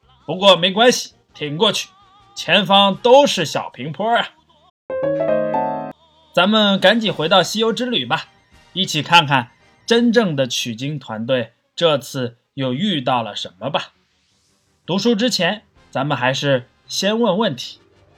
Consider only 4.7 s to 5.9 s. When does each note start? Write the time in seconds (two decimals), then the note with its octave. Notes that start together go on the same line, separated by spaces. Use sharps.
4.90 C5
5.02 D#3 C#5
5.20 E5
5.28 A3 C5 D#5
5.53 C4 F#5 A5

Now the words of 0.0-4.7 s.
不过没关系，挺过去，前方都是小平坡啊。